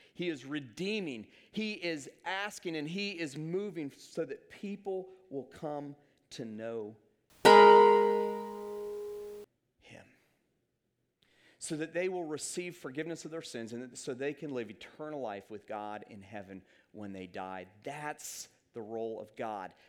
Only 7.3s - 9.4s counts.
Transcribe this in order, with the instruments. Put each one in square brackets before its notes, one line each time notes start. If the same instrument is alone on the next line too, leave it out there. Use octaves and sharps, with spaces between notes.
[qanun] G#3 A#4 B5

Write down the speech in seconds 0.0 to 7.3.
he is redeeming, he is asking, and he is moving so that people will come to know